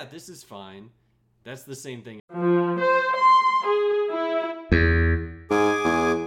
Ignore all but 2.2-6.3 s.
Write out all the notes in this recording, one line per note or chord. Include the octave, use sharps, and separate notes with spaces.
F3
C5
C6
G#4
E4
E2
G#2 G#4 G#5 D6
E2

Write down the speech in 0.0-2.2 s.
this is fine, that's the same thing